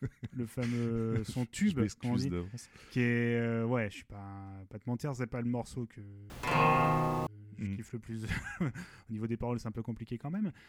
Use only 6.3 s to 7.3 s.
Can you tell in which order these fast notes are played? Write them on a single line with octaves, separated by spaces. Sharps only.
B2 F3 D#3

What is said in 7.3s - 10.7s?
je Mm. kiffe le plus. Au niveau des paroles, c'est un peu compliqué quand même,